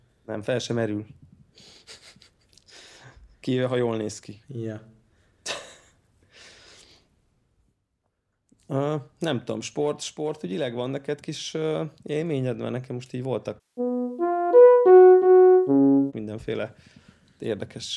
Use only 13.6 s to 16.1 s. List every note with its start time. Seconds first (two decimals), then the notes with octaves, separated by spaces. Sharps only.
13.78 B3
14.20 F4
14.53 B4
14.86 F#4
15.22 F#4
15.68 C#3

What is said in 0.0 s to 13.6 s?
Nem, fel sem merül. Kivéve, ha jól néz ki. Ja. Uh, nem tudom, sport, sportügyileg van neked kis uh, élményed, mert nekem most így voltak